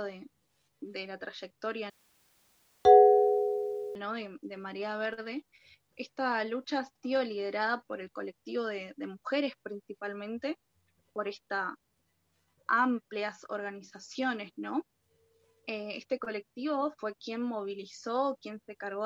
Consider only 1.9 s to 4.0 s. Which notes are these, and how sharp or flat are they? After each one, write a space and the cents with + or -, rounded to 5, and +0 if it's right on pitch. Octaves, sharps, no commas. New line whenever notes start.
G#4 +0 B4 +0 F#5 +0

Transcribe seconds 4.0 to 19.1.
¿no? De, María Verde, esta lucha ha sido liderada por el colectivo de, mujeres principalmente, por estas amplias organizaciones, ¿no? Eh, este colectivo fue quien movilizó, quien se cargó